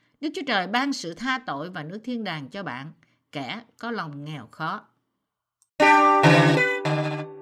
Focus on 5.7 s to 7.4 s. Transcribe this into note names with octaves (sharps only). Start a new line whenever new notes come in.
D4 G4
C#3 E3
B4
D3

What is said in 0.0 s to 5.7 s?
Đức Chúa Trời ban sự tha tội và nước thiên đàng cho bạn, kẻ có lòng nghèo khó.